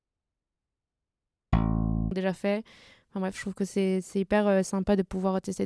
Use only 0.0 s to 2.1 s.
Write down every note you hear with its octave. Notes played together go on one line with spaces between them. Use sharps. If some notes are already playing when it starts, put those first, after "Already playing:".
A1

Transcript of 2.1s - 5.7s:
déjà fait. Enfin bref, je trouve que c'est hyper euh, sympa de pouvoir tester